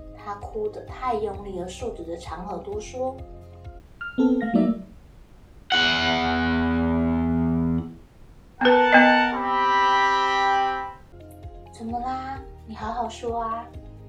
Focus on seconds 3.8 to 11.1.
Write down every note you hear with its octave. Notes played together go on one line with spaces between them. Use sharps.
F6
B3 C4 A4
A3 F5 A#6
F#3 A3 A#3 D#4 D5 E5
E2 F#5
B3 A#4 B4 F#5 A5
B3 D#5
C4 G4 B5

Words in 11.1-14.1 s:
：“怎么啦？你好好说啊，